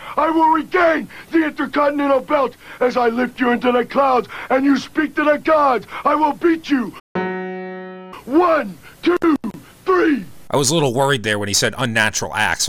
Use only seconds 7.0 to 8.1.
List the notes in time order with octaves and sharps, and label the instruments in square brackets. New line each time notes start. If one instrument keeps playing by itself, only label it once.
[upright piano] F#3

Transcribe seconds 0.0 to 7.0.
I will regain the Intercontinental Belt as I lift you into the clouds and you speak to the gods. I will beat you.